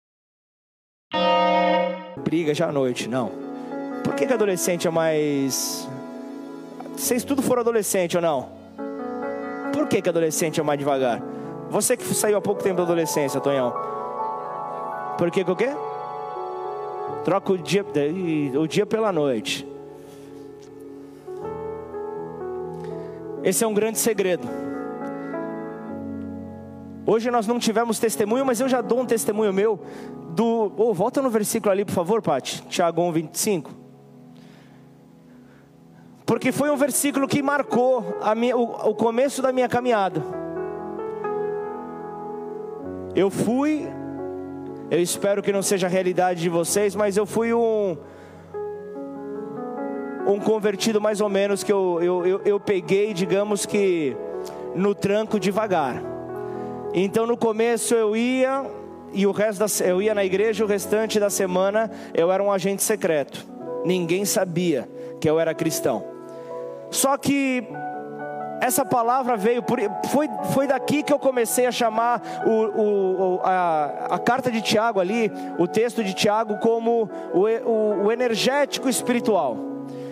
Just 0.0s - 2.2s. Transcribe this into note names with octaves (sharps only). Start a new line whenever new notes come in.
F3 F#3 D#4